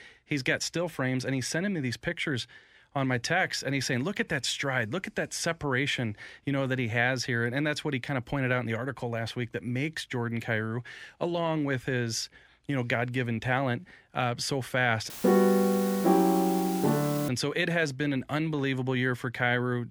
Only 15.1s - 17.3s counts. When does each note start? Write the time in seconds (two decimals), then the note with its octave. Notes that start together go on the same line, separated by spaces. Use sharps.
15.24 G3 B3 F#4
16.04 F#3 C#4 E4 G4
16.83 D3 A3 D4